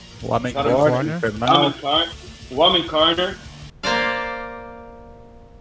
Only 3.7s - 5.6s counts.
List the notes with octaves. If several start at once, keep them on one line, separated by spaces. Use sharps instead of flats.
A#3 C5 D5 F5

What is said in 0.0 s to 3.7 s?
O Amen Corner, o Amen Corner